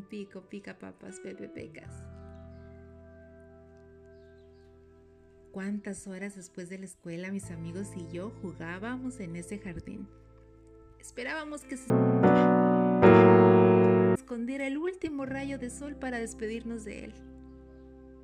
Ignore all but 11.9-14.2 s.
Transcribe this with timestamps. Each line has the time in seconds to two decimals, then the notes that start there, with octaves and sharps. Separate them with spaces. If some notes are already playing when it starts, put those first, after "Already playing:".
Already playing: B2 F#3 A3 C4
12.23 F#3 B3 D4
13.02 A2 F#3 A#3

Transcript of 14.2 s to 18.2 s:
escondiera el último rayo de sol para despedirnos de él.